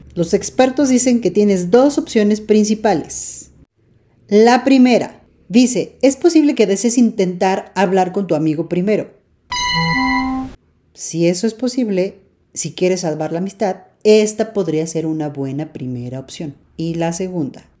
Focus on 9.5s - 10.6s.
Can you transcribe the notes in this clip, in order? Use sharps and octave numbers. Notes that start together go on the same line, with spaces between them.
B5 C7
E3
C4